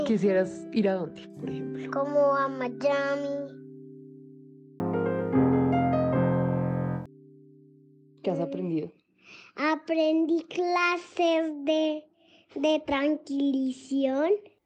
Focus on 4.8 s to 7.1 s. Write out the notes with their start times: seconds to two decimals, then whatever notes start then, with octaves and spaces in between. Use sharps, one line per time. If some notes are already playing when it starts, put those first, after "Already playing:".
Already playing: G#2 F3 C4
4.93 A#4
5.06 C5
5.19 A#4
5.32 F1 F2 C3 G#4
5.53 G#4
5.72 F5
5.93 D#5
6.12 F1 F2 C3 C5